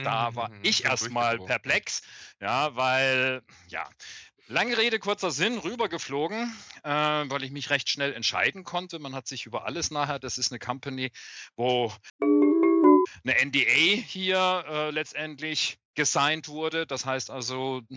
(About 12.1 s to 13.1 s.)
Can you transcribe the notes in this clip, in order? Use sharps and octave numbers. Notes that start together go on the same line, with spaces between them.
D4 G#4
G4
E4
G4
D4 F#4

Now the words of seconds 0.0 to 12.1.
da war ich erstmal perplex, ja, weil, ja, Lange Rede, kurzer Sinn, rübergeflogen, äh, weil ich mich recht schnell entscheiden konnte. Man hat sich über alles nachher, das ist eine Company, wo